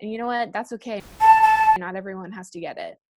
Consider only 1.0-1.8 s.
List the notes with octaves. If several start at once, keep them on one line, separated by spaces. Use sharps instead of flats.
A5
A5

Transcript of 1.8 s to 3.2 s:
Not everyone has to get it.